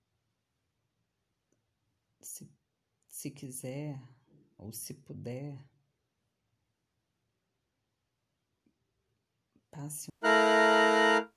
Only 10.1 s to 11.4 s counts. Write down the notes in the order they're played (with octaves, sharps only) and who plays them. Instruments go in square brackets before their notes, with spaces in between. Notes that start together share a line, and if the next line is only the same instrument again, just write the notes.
[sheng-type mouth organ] A3 E4 A#4 F5 A#5 F#6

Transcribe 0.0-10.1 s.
Se, se quiser ou se puder, passe